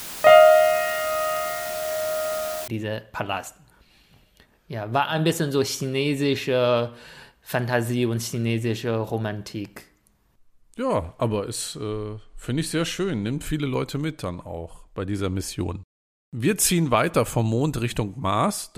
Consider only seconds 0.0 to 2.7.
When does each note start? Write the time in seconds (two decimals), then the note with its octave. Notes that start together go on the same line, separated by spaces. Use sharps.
0.24 D#5 F5